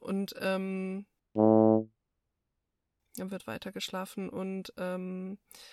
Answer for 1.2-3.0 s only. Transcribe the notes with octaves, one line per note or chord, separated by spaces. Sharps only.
A2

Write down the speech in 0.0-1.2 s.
Und ähm,